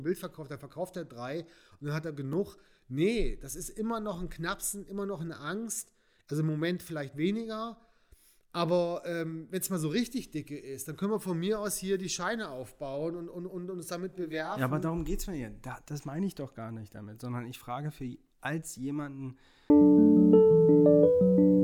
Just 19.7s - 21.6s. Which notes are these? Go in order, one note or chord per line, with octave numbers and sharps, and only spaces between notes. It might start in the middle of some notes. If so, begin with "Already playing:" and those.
Already playing: D4 A4
F#3
A3
F#3
A4
E3
D4
D5
B4
F#3
D4